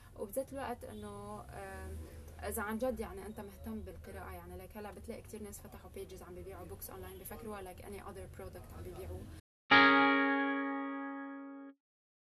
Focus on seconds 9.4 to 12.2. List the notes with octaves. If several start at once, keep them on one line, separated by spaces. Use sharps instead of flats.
C#4 G#4 A#4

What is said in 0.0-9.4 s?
وبذات الوقت إنه إذا عن جد يعني أنت مهتم بالقراءة يعني لك هلأ بتلاقي كثير ناس فتحوا pages عم بيبيعوا books online بفكروها like any other product عم بيبيعوه